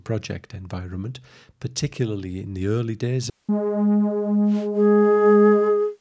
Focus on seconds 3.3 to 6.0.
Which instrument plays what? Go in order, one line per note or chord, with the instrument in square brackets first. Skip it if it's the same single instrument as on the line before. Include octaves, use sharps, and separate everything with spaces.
[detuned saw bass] G#3
[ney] G#4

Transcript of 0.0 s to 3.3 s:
a project environment, particularly in the early days